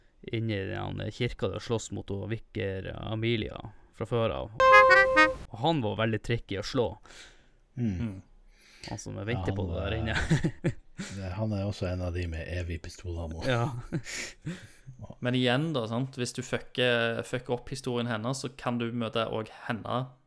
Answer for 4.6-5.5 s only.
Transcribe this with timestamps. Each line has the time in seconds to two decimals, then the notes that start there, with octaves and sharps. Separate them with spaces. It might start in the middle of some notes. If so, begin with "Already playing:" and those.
Already playing: C5
4.73 G#4
4.90 F#4
4.95 G4
5.17 D#4